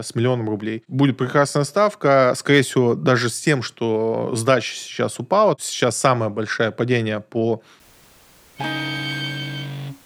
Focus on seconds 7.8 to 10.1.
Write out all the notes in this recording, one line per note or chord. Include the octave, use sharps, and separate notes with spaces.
C#3 D#4 A#4 G#5 G6 C#7